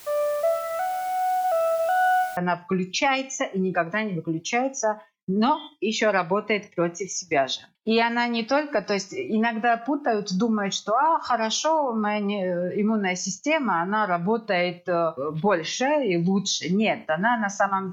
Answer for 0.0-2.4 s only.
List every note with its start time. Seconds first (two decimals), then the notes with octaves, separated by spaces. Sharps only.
0.06 D5
0.43 E5
0.70 E5
0.79 F#5
1.44 F#5
1.52 E5
1.79 E5
1.89 F#5